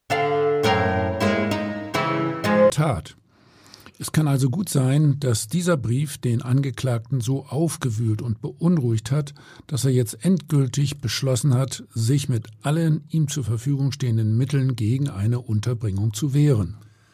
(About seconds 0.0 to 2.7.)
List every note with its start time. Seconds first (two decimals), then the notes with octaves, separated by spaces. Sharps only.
0.10 D3 A4 F5
0.63 F#2 A2 A#4
1.20 G#3 A#3 E4
1.51 D#4
1.94 C#3 E3 E4
2.44 F3 G#3 D#4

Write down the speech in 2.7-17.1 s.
Tat. Es kann also gut sein, dass dieser Brief den Angeklagten so aufgewühlt und beunruhigt hat, dass er jetzt endgültig beschlossen hat, sich mit allen ihm zur Verfügung stehenden Mitteln gegen eine Unterbringung zu wehren.